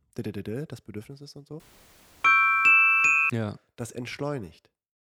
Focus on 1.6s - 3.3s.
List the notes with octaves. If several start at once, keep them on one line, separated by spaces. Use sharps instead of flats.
C#6 E6 G6 D7
E7
D#7